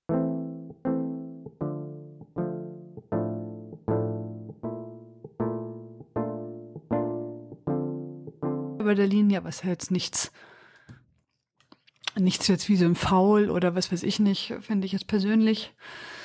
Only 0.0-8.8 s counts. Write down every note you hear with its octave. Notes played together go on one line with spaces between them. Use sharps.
E3 A3 C4
E3 A3 C4
D3 F3 A3
D3 F3 A3
A2 F3 A3 D4
A2 F3 A3 D4
A#2 A3 E4
A#2 A3 E4
A#2 A3 D4 F4
A#2 A3 D4 F4
D3 F3 C4 F4 A4
D3 F3 C4 F4 A4